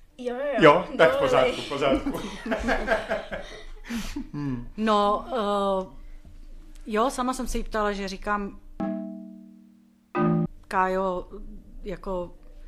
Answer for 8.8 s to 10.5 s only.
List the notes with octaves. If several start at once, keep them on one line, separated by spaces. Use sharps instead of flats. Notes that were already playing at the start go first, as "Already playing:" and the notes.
Already playing: G3 A#3 D#4
E3 A3 D4 F4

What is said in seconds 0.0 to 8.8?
Jo, jo. Jo, tak v pořádku, v pořádku. hmm. No, uh, jo, sama jsem se jí ptala, že říkám,